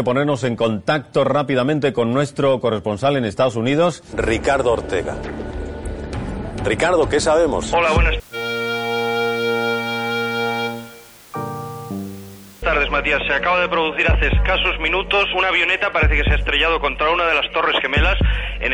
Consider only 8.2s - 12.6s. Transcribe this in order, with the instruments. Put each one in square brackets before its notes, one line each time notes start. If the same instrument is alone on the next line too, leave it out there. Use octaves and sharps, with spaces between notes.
[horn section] A#2 [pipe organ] A#4
[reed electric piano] G2 A#2 D3 A#4 G5 D6
G2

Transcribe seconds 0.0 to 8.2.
ponernos en contacto rápidamente con nuestro corresponsal en Estados Unidos, Ricardo Ortega. Ricardo, ¿qué sabemos? Hola, buenas